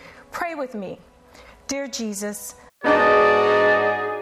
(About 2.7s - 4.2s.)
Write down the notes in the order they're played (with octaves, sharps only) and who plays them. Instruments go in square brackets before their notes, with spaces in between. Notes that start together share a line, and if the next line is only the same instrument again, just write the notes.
[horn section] G#2 D#4 F#4 [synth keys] B3 D4 D#5 [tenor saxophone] G#4 [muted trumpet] D5